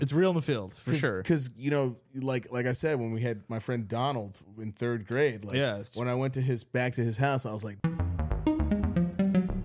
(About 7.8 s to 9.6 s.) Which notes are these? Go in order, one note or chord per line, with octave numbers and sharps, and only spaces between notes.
E3
F2
D#2
G#1
D#4
D2
G#3
E2
F3
G3
F#3
D1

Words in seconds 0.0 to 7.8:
It's real in the field, for sure. Because you know, like like I said, when we had my friend Donald in third grade, like Yeah, when I went to his back to his house, I was like,